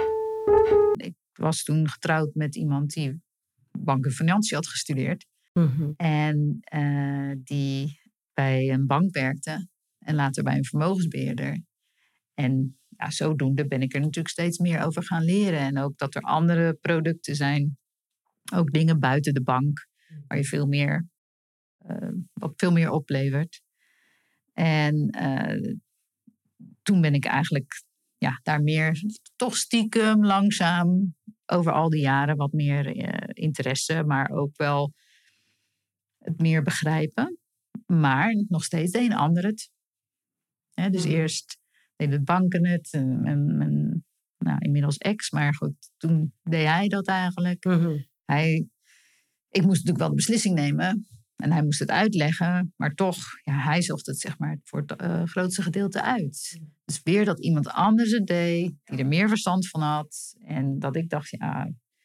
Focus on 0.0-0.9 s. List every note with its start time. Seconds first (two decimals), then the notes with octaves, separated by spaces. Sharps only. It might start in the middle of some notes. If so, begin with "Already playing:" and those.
Already playing: A4
0.47 G#4
0.53 A4
0.71 G#4